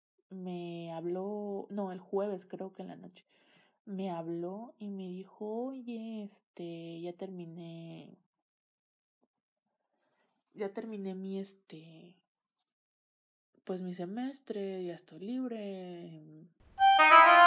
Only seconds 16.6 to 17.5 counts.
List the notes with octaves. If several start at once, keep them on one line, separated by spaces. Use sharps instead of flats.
G5
D#4
E4
F4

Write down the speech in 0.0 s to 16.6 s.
Me habló, no, el jueves creo que en la noche me habló y me dijo, oye, este, ya terminé, ya terminé mi, este, pues mi semestre, ya estoy libre,